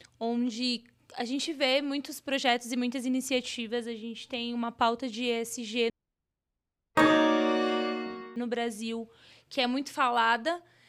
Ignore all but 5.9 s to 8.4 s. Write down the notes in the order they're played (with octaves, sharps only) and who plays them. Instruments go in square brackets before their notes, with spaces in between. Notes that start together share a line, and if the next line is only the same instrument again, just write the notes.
[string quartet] A#3 F#4 [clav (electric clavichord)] D#4 [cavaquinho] C#5 D5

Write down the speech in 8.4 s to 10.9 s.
no Brasil que é muito falada,